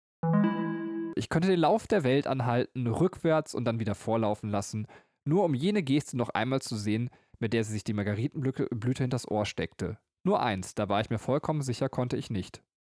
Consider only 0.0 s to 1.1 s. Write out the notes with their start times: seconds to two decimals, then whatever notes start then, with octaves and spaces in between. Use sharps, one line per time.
0.23 E3
0.33 G#3
0.44 E4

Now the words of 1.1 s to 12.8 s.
Ich könnte den Lauf der Welt anhalten, rückwärts und dann wieder vorlaufen lassen, nur um jene Geste noch einmal zu sehen, mit der sie sich die Margaritenblüte Blüte hinters Ohr steckte. Nur eins, da war ich mir vollkommen sicher, konnte ich nicht.